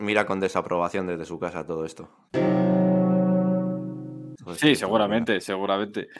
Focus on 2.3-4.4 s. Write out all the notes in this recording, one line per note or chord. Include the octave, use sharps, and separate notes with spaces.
C3 D#3 F3 F#3